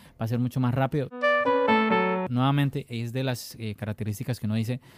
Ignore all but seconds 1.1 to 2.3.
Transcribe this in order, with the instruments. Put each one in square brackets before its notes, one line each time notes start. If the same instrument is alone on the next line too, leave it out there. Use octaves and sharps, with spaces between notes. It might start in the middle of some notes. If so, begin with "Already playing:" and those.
Already playing: [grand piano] B3
[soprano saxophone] D5
[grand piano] C#4 [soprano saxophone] B4
[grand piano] A3 [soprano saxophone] A4
[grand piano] F#3 [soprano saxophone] A4